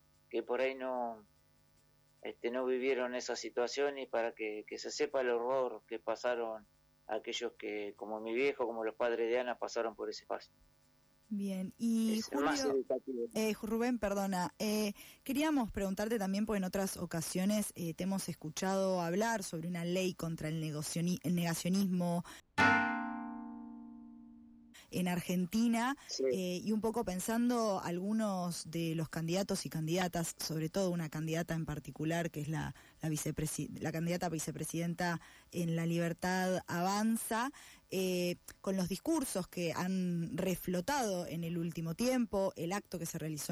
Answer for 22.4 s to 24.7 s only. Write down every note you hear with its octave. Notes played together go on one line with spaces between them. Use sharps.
A#3 C4 D4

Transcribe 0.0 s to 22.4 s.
que por ahí no, este, no vivieron esa situación y para que, que se sepa el horror que pasaron aquellos que, como mi viejo, como los padres de Ana, pasaron por ese paso. Bien, y Julio, eh, Rubén, perdona, eh, queríamos preguntarte también, porque en otras ocasiones eh, te hemos escuchado hablar sobre una ley contra el, negacionismo